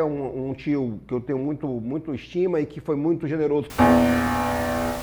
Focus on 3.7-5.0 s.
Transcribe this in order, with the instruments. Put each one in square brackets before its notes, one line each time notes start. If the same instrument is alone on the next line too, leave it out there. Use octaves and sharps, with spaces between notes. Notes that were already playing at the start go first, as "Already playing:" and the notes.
[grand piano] A#1 E2